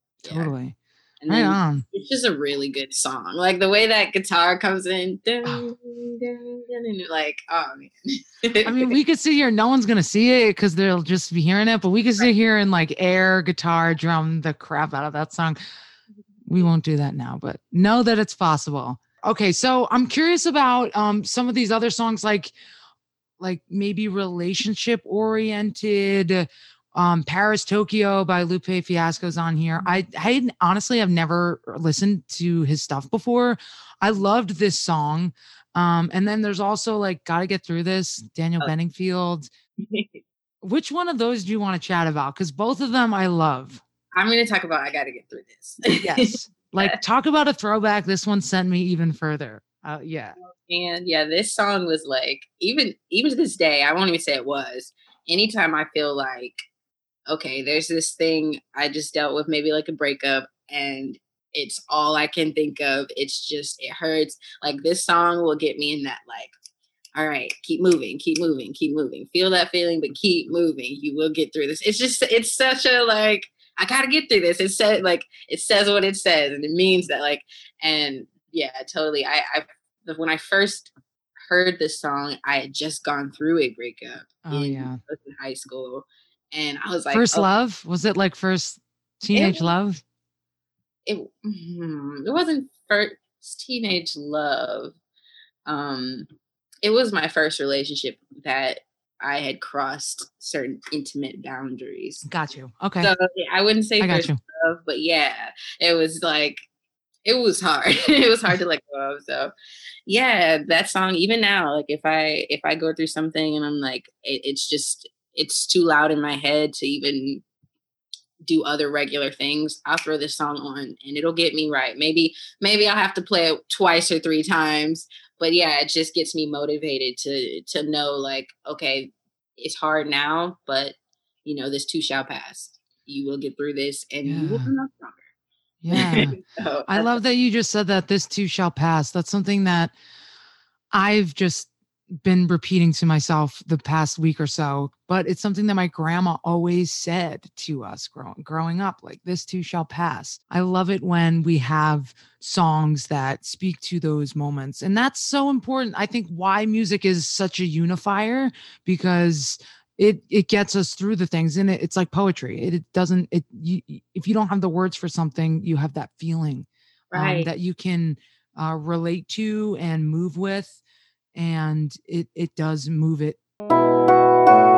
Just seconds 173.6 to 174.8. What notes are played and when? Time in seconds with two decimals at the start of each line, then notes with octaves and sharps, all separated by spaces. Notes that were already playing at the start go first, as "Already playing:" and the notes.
Already playing: G#3
173.70 B2 E4
174.08 B2 F#4
174.47 A2 F#4